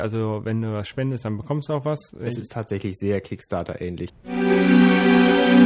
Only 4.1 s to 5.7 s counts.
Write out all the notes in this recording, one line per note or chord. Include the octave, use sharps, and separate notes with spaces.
F#3 B3 C#4 G4 G5 G6